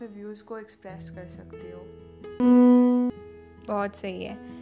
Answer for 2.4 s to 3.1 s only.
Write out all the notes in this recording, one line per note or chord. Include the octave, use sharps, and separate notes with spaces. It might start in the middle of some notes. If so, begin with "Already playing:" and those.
Already playing: B3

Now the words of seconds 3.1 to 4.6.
बहुत सही है।